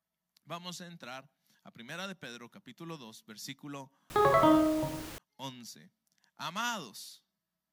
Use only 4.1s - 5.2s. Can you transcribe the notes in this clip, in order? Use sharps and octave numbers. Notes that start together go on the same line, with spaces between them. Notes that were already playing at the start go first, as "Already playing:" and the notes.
G#4
C#5
E5
D#4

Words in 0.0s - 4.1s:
vamos a entrar a Primera de Pedro capítulo 2, versículo